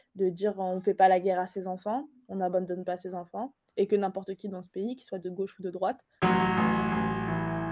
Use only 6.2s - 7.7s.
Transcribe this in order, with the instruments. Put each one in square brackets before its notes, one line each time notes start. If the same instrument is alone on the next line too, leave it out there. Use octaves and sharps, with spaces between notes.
[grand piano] A1 F#3
A1
A1
E3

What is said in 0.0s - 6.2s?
de dire on ne fait pas la guerre à ses enfants, on n'abandonne pas ses enfants, et que n'importe qui dans ce pays, qu'il soit de gauche ou de droite,